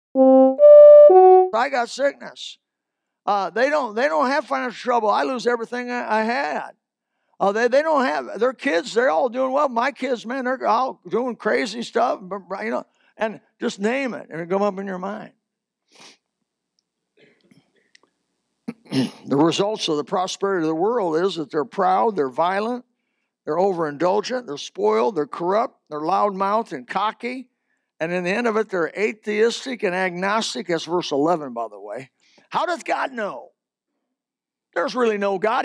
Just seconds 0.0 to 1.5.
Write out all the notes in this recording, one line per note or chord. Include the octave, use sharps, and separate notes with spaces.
C4
D5
F#4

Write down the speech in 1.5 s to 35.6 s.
I got sickness. Uh, they don't they don't have financial trouble. I lose everything I, I had. Uh, they, they don't have their kids. They're all doing well. My kids, man, they're all doing crazy stuff. You know, and just name it, and it come up in your mind. The results of the prosperity of the world is that they're proud, they're violent, they're overindulgent, they're spoiled, they're corrupt, they're loudmouthed and cocky, and in the end of it, they're atheistic and agnostic. That's verse 11, by the way. How does God know? There's really no God.